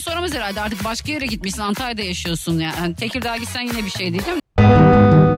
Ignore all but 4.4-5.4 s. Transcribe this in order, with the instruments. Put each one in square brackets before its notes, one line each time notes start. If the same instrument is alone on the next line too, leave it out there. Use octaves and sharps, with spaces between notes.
[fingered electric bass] G#2 [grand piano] B3
[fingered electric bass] D#3 G3
G#2
D#3 G3